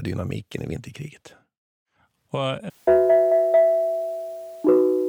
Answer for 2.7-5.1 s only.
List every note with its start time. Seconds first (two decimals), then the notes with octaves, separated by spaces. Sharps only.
2.87 F#4 B4 E5
3.09 E5
3.32 E5
3.54 E5
4.64 D#4 F#4 B4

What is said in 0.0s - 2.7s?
dynamiken i vinterkriget. Och eh,